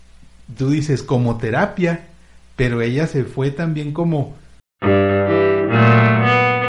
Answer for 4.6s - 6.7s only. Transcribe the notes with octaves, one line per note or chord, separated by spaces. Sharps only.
G2
E3 G4
A#2 F#3 A3
B3